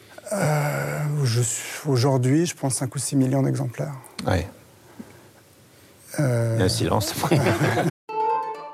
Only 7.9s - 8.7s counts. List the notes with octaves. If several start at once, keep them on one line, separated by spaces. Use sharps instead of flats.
A4
A#4
C5
A4
D5